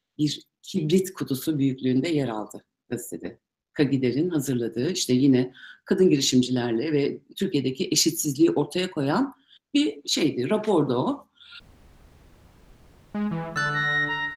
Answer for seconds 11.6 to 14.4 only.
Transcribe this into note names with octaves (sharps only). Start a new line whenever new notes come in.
G#3
E3
D3 E6 F#6 A6
A#6
A#5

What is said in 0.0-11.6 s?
bir kibrit kutusu büyüklüğünde yer aldı gazetede. Kagider'in hazırladığı işte yine kadın girişimcilerle ve Türkiye'deki eşitsizliği ortaya koyan bir şeydi, raporda o.